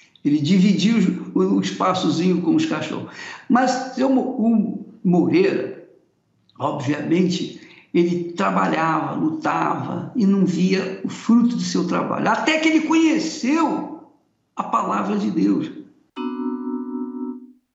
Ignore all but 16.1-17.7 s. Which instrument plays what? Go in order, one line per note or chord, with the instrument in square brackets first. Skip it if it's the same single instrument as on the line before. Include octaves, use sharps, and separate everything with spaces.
[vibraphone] B3 C4 D4 F#4 A#5 E6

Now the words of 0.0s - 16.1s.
Ele dividia o, o espaçozinho com os cachorros. Mas o Moreira, obviamente, ele trabalhava, lutava e não via o fruto do seu trabalho. Até que ele conheceu a palavra de Deus.